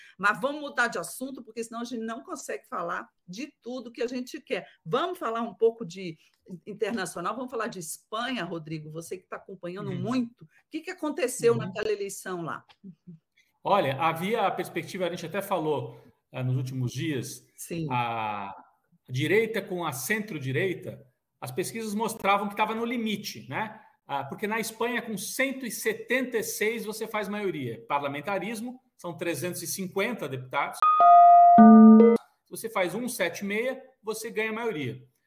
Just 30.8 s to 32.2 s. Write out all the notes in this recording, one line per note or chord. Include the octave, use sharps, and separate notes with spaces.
D#6
F5
A3
A#4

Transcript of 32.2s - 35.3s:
Se você faz 176, você ganha maioria.